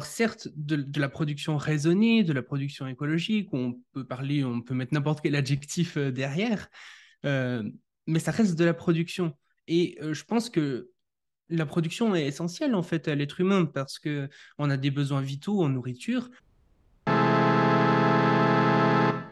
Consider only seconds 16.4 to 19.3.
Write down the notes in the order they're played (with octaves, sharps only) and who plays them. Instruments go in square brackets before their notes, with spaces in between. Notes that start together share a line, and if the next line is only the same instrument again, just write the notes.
[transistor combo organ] C3 E3 G#3 A3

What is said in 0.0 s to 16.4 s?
certes, de, la production raisonnée, de la production écologique, on peut parler, on peut mettre n'importe quel adjectif derrière, euh, mais ça reste de la production. Et je pense que la production est essentielle en fait à l'être humain parce que on a des besoins vitaux en nourriture.